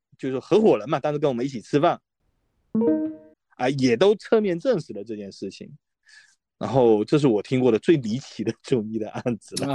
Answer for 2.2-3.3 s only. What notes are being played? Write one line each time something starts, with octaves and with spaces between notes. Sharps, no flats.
A3
A#4
D#4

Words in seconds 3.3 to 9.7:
啊，也都侧面证实了这件事情。然后这是我听过的最离奇的中医的案子了。